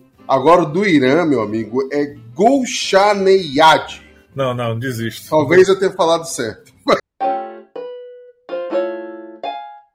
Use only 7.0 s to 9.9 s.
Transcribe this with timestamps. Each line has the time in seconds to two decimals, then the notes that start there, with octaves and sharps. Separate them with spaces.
7.21 A3 C#4 F4 G4 G5
7.76 B4
8.49 F4 C5
8.70 A3 E4 F4 A4 C#5
9.43 F5 G#5